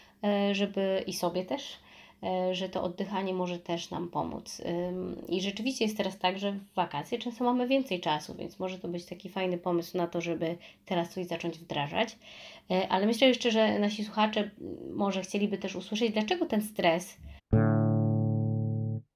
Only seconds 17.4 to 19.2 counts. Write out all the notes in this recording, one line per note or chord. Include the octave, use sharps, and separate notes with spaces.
A2 D3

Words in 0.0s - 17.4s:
e, żeby i sobie też, że to oddychanie może też nam pomóc. I rzeczywiście jest teraz tak, że w wakacje często mamy więcej czasu, więc może to być taki fajny pomysł na to, żeby teraz coś zacząć wdrażać. E, ale myślę jeszcze, że nasi słuchacze może chcieliby też usłyszeć, dlaczego ten stres,